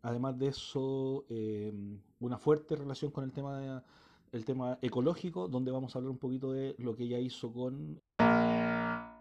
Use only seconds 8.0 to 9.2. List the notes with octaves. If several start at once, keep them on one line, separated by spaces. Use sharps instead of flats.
A#1 A#3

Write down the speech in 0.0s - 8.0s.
Además de eso, eh, una fuerte relación con el tema, de- el tema ecológico, donde vamos a hablar un poquito de lo que ella hizo con